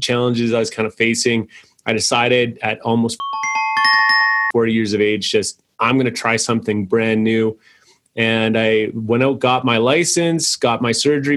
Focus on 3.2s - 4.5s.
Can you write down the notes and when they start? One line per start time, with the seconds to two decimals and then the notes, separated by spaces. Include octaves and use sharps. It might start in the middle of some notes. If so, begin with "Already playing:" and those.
Already playing: C#6
3.33 A5
3.43 C7
3.55 A5
3.77 C#6 A6
3.85 A#6
3.93 A6
3.99 A5
4.09 A#6
4.21 A5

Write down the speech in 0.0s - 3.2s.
of challenges I was kind of facing. I decided at almost